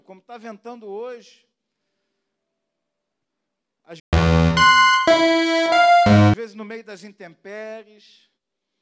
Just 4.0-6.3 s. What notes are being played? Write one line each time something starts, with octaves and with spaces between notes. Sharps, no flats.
E2
C6 F#6
E4
F5
G#2